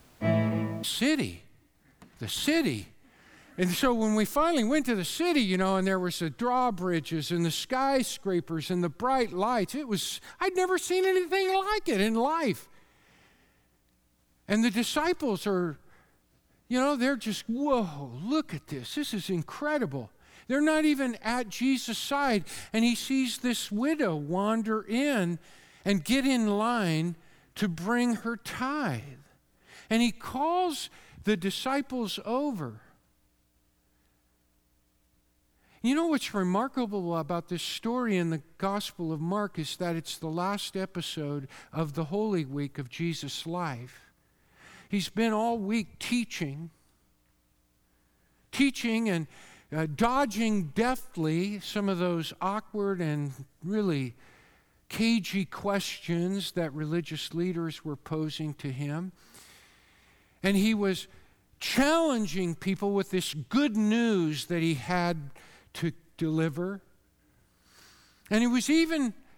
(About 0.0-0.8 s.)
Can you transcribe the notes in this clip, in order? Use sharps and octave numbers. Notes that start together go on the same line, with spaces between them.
A2 E3 G#3 E4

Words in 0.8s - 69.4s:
city. The city. And so when we finally went to the city, you know, and there was the drawbridges and the skyscrapers and the bright lights, it was, I'd never seen anything like it in life. And the disciples are, you know, they're just, whoa, look at this. This is incredible. They're not even at Jesus' side. And he sees this widow wander in and get in line to bring her tithe. And he calls the disciples over. You know what's remarkable about this story in the Gospel of Mark is that it's the last episode of the Holy Week of Jesus' life. He's been all week teaching, teaching and uh, dodging deftly some of those awkward and really cagey questions that religious leaders were posing to him. And he was challenging people with this good news that he had to deliver. And he was even